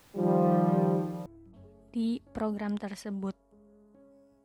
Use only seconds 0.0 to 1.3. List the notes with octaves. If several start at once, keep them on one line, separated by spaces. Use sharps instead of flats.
D#3 F3 G3